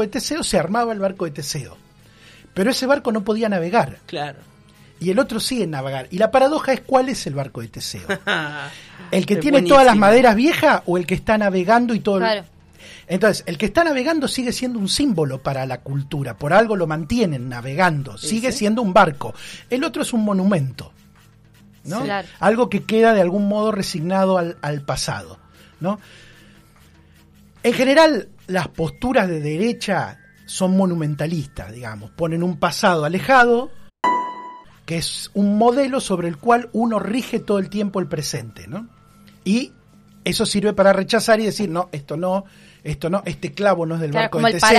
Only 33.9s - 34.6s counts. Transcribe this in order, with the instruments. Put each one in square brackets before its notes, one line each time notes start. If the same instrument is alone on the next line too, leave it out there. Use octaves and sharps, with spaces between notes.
[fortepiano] B5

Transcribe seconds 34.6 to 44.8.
que es un modelo sobre el cual uno rige todo el tiempo el presente, ¿no? Y eso sirve para rechazar y decir, no, esto no, esto no, este clavo no es del Claro, barco como de el Teseo.